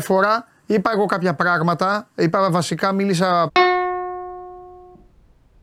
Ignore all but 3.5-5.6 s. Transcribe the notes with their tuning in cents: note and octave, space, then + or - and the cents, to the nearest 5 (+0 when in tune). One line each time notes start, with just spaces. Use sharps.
F#4 -40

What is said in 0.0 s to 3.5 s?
φορά. Είπα εγώ κάποια πράγματα. Είπα βασικά, μίλησα,